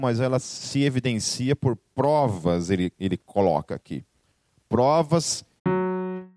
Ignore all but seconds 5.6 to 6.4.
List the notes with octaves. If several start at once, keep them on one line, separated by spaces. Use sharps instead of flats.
F#3